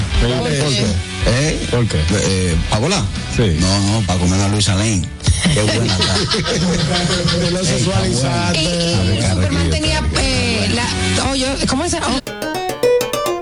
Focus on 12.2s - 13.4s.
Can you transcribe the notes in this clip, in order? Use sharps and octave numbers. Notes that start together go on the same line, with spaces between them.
G#3
D#4
F#4
D3
B4
A3
D5
F4